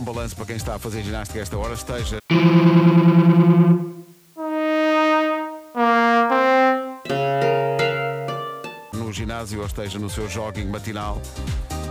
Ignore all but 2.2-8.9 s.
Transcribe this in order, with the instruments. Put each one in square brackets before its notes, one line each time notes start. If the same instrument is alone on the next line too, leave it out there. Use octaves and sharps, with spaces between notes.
[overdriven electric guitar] E3 F3
[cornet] D#4
A#3
C4
[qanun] C#3 E5
G#4 A#4
A#4 B4 E5 F5
D5
A5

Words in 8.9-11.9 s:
no ginásio ou esteja no seu jogging matinal.